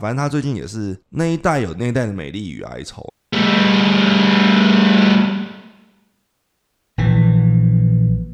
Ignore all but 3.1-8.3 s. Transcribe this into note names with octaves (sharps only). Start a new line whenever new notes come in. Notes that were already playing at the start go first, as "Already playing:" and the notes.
G3 A3
A#1 E3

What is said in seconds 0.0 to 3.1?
反正他最近也是那一代有那一代的美丽与哀愁。